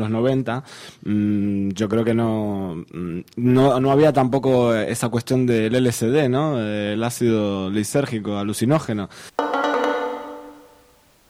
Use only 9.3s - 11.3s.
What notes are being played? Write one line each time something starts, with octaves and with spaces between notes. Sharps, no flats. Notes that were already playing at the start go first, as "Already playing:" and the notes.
D4
C#4
D4
B3
D4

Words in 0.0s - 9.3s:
los 90, mm, yo creo que no, mm, no, no había tampoco esa cuestión del LSD, ¿no? El ácido lisérgico, alucinógeno,